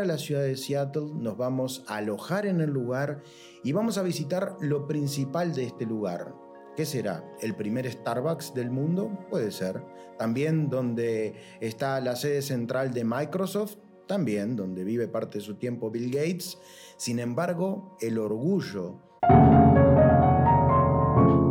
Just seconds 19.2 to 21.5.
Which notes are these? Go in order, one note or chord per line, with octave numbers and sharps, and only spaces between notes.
F5
F1 D#2 C#3 A3 F#5
F5
C#5
D#5
F5
F#5
A#5
C6
F2 C#3 F3 A3 C#6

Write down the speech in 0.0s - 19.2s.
la ciudad de Seattle, nos vamos a alojar en el lugar y vamos a visitar lo principal de este lugar. ¿Qué será? ¿El primer Starbucks del mundo? Puede ser. También donde está la sede central de Microsoft, también donde vive parte de su tiempo Bill Gates. Sin embargo, el orgullo